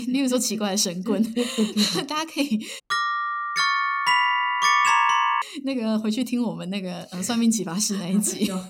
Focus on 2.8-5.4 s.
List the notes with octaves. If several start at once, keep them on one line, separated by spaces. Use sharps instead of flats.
D6 F6 A#6
C#6 F6 A6 C#7
B5 B6 F7
C#6 D6 A6 C#7
A#5 C6 G#6 E7 F7
C6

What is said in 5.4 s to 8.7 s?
那个回去听我们那个呃算命启发师那一集，